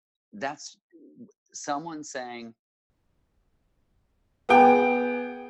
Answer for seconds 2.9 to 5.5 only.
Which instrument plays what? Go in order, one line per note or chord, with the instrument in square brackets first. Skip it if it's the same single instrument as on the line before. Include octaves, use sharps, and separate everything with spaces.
[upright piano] B3 G#4 G5